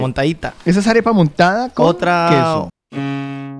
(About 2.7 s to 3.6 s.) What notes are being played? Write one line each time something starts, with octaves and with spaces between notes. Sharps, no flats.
C#3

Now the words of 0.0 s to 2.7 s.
montadita. Esa es arepa montada con Otra, queso.